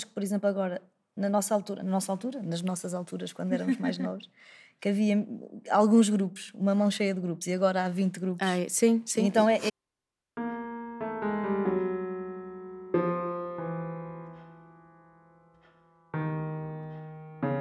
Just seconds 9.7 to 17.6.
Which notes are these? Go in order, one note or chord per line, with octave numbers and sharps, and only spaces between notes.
A#3
A3
G#3
G3
F#3
F3
E3
D#3
C#3